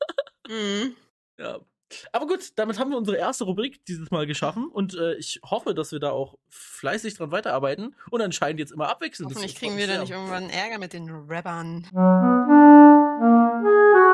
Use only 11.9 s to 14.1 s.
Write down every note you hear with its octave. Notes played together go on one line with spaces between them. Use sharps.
F#3
B3
D4
A#3
G#4
F#4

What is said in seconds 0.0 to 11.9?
Mhm. Ja. Aber gut, damit haben wir unsere erste Rubrik dieses Mal geschaffen und, äh, ich hoffe, dass wir da auch fleißig dran weiterarbeiten und anscheinend jetzt immer abwechselnd. Hoffentlich kriegen wir da nicht irgendwann Ärger mit den Rappern.